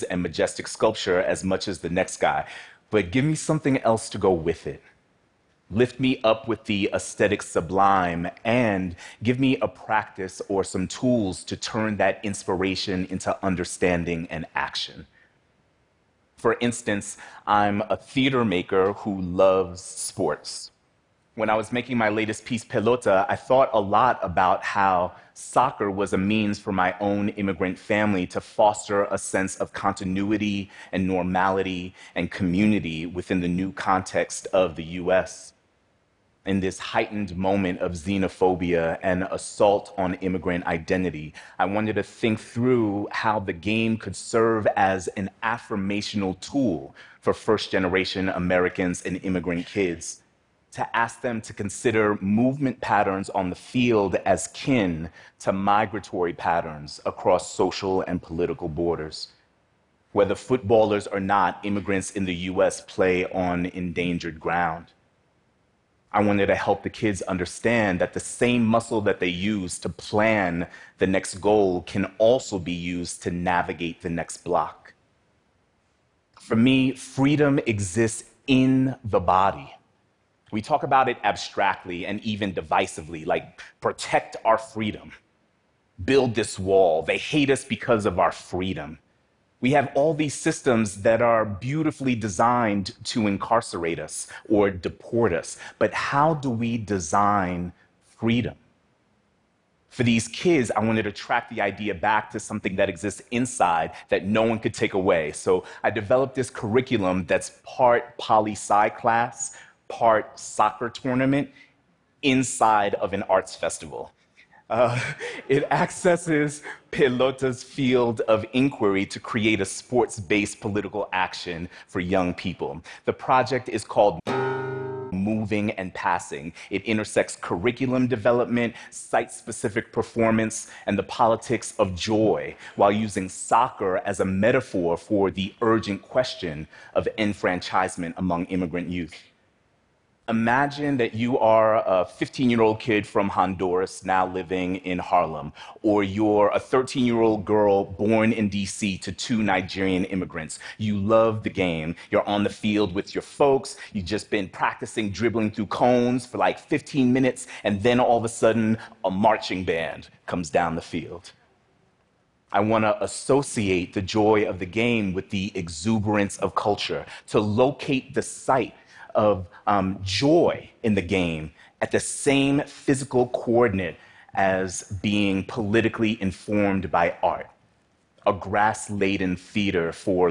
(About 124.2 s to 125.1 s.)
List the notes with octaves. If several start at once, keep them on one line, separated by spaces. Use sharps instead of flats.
G#2 C3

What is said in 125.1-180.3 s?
Moving and Passing. It intersects curriculum development, site specific performance, and the politics of joy while using soccer as a metaphor for the urgent question of enfranchisement among immigrant youth. Imagine that you are a 15 year old kid from Honduras now living in Harlem, or you're a 13 year old girl born in DC to two Nigerian immigrants. You love the game. You're on the field with your folks. You've just been practicing dribbling through cones for like 15 minutes, and then all of a sudden, a marching band comes down the field. I want to associate the joy of the game with the exuberance of culture, to locate the site of um, joy in the game at the same physical coordinate as being politically informed by art, a grass laden theater for